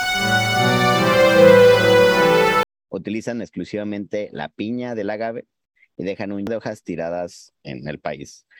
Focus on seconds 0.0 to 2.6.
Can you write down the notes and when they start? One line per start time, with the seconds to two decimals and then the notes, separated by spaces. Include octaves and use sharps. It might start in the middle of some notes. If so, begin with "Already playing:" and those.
Already playing: F#5
0.12 A2 G3
0.51 B2 F#3 D5
0.91 A2 E3 G3 C5
1.30 A2 E3 G3 B4
1.69 A2 F#3
2.08 C3 E3 G3 A4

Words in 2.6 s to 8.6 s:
utilizan exclusivamente la piña del agave y dejan un de hojas tiradas en el país.